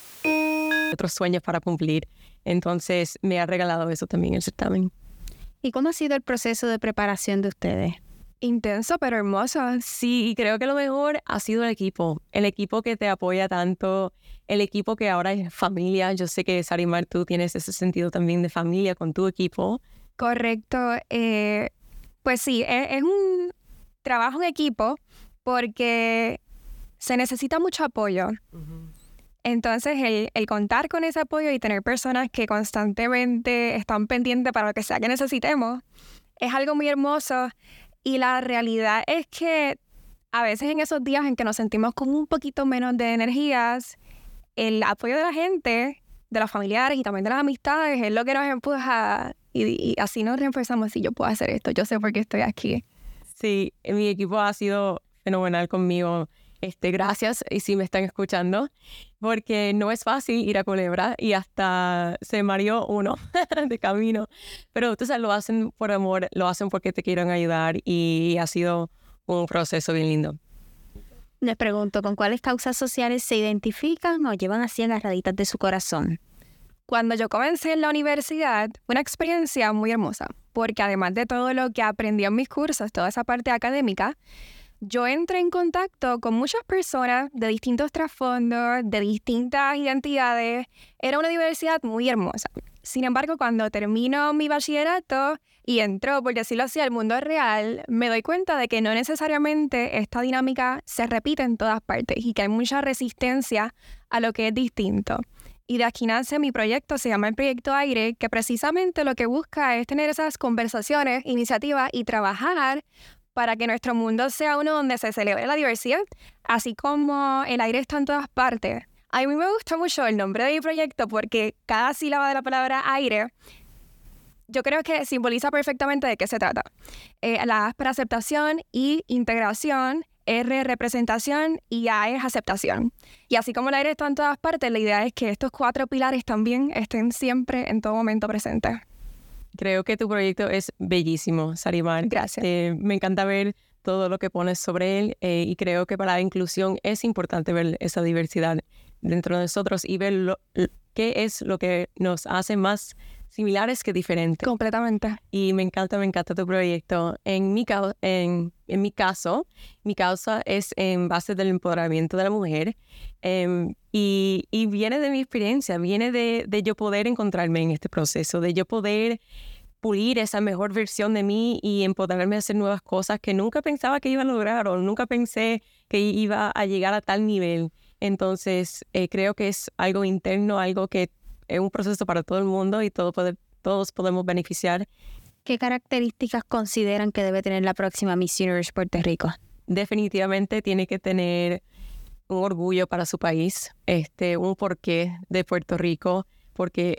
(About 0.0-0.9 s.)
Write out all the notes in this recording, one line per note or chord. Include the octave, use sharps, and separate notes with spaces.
D#4 D#7
G#6